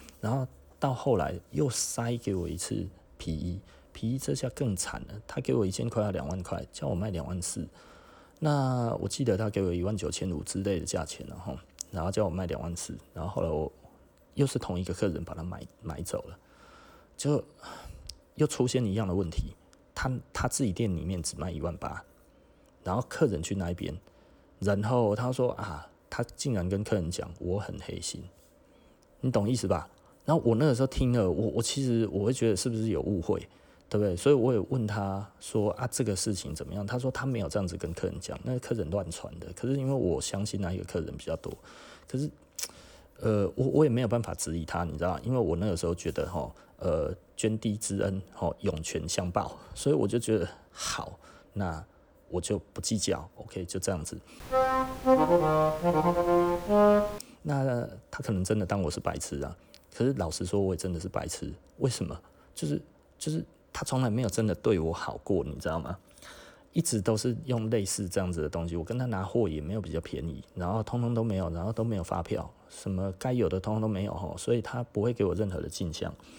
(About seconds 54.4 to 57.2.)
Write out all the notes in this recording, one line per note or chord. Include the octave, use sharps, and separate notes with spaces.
C4
C4
D#3
F3
D#3
F3
D#3
F3
F3
F3
G#3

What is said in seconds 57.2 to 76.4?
那他可能真的当我是白痴啊？可是老实说，我也真的是白痴。为什么？就是就是他从来没有真的对我好过，你知道吗？一直都是用类似这样子的东西，我跟他拿货也没有比较便宜，然后通通都没有，然后都没有发票，什么该有的通通都没有哈，所以他不会给我任何的进项，